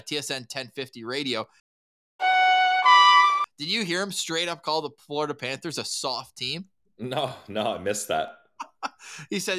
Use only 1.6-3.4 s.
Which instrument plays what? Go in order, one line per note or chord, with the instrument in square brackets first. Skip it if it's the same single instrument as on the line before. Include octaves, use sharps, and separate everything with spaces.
[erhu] F#5
[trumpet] B5 [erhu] D6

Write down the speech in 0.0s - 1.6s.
TSN 1050 radio.